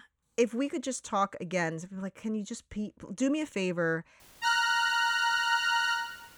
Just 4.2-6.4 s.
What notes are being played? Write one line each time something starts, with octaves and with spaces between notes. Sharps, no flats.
A#5 F6 F#6